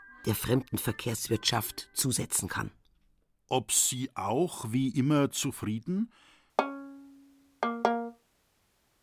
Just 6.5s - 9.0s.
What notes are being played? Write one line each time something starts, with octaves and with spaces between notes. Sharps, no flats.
C#4
A#3
A#3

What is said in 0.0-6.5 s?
der Fremdenverkehrswirtschaft zusetzen kann. Ob sie auch wie immer zufrieden?